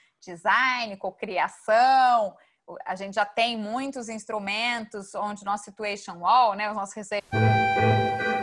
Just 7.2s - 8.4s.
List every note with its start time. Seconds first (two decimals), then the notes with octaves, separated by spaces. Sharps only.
7.32 A2 A3 G4 B4 G5
7.76 A2 A3 G4 B4
8.19 A3 G4 B4 G5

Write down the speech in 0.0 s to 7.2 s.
design, cocriação. A gente já tem muitos instrumentos onde nosso situation wall, né, os nossos